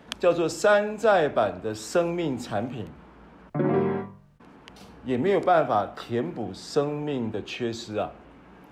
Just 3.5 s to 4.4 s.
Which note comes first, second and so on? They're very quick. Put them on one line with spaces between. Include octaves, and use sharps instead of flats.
D3 F#3 G#2 A#3 G3